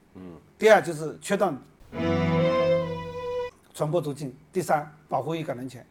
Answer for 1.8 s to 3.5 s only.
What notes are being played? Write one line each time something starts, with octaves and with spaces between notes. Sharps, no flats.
F#2 E3 B3 B4
C5
B4